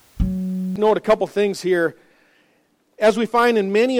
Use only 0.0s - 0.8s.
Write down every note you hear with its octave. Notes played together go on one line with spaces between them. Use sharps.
F#3